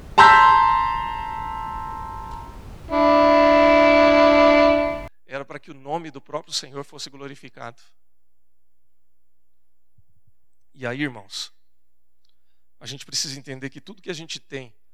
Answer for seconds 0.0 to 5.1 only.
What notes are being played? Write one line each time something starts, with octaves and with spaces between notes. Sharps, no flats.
A5 A#5 C6 E6 G6 B6
D4 E4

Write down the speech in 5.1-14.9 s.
era para que o nome do próprio Senhor fosse glorificado. E aí, irmãos, a gente precisa entender que tudo que a gente tem,